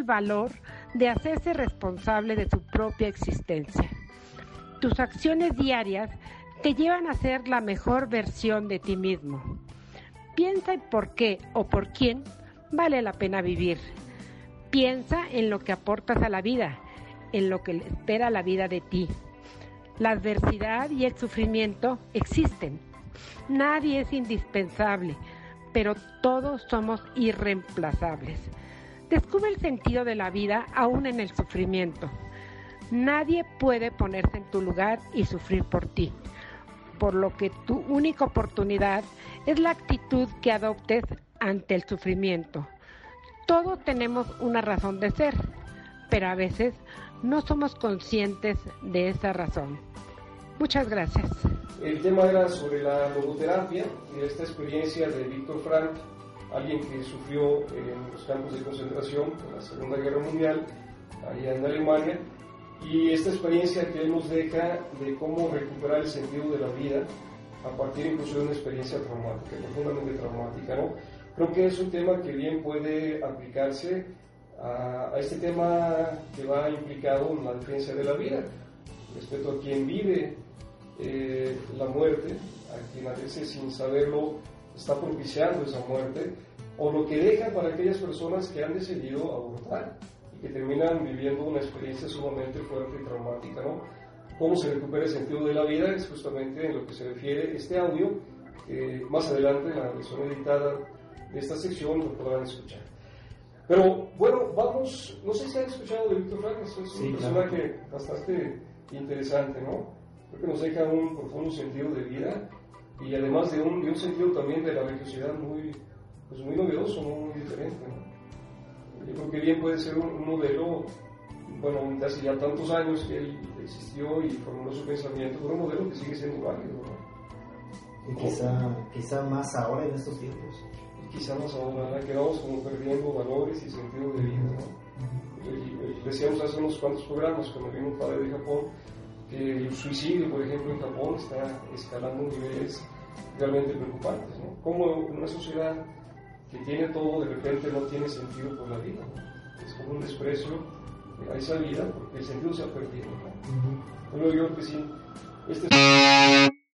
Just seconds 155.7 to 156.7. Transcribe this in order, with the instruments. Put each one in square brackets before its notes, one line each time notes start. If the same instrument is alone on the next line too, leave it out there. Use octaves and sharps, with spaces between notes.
[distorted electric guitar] C#4 G#4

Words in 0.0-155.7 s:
valor de hacerse responsable de su propia existencia. tus acciones diarias te llevan a ser la mejor versión de ti mismo. Piensa en por qué o por quién vale la pena vivir. Piensa en lo que aportas a la vida, en lo que espera la vida de ti. La adversidad y el sufrimiento existen. Nadie es indispensable, pero todos somos irreemplazables. Descubre el sentido de la vida aún en el sufrimiento. Nadie puede ponerse en tu lugar y sufrir por ti, por lo que tu única oportunidad es la actitud que adoptes ante el sufrimiento. Todos tenemos una razón de ser, pero a veces no somos conscientes de esa razón. Muchas gracias. El tema era sobre la logoterapia y esta experiencia de Víctor Frank, alguien que sufrió en los campos de concentración en la Segunda Guerra Mundial, allá en Alemania, y esta experiencia que él nos deja de cómo recuperar el sentido de la vida a partir incluso de una experiencia traumática, profundamente traumática. Creo que es un tema que bien puede aplicarse a, este tema que va implicado en la defensa de la vida, respecto a quien vive eh, la muerte, a quien a veces sin saberlo está propiciando esa muerte, o lo que deja para aquellas personas que han decidido abortar y que terminan viviendo una experiencia sumamente fuerte y traumática, ¿no? Cómo se recupera el sentido de la vida es justamente en lo que se refiere este audio, que más adelante en la versión editada de esta sección lo podrán escuchar. Pero bueno, vamos, no sé si han escuchado de Víctor Frank, es un personaje bastante interesante, ¿no? Creo que nos deja un profundo sentido de vida y además de un, de un sentido también de la religiosidad muy, pues muy novedoso, muy diferente, ¿no? Yo creo que bien puede ser un, modelo, bueno, de hace ya tantos años que él existió y formuló su pensamiento, pero un modelo que sigue siendo válido. Y quizá, quizá más ahora en estos tiempos. Y quizá más ahora, que vamos como perdiendo valores y sentido de vida. ¿no? Y, decíamos hace unos cuantos programas, cuando vino un padre de Japón, que el suicidio, por ejemplo, en Japón está escalando niveles realmente preocupantes. ¿no? Como una sociedad que tiene todo, de repente no tiene sentido por la vida. Es como un desprecio a esa vida porque el sentido se ha perdido. ¿no? Yo digo que sí, este